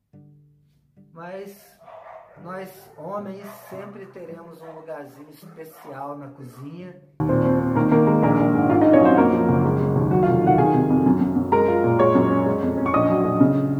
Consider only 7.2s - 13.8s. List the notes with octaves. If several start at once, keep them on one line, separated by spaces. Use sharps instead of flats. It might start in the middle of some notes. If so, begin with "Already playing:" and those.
Already playing: D#2
A#2 C4 C5
C4
C4
D#3 A#3 A#4
D#3 A#3 A#4
G#3 A#3 A#4
A#1 A#3 A#4
A#1
G#2
G#2 F4 F5
D#4 D#5
F4
C#4 C#5
F#3 C4 C5
F#2 A#3 A#4
F3
F#1
G#3
G#3
D#2
F#3 F#4
F4 F5
F1
D#3 F#4 F#5
D#3 G#4 G#5
C3
F2
F#2
F#2
F#2
G#3 A#4 A#5
F4
A#2
G#3 C#5 C#6
F#2
C#4
G#3
F2
C#4
C#6
A#1 D#5 D#6
F#3
A#1
C#3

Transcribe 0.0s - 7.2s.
Mas nós homens sempre teremos um lugarzinho especial na cozinha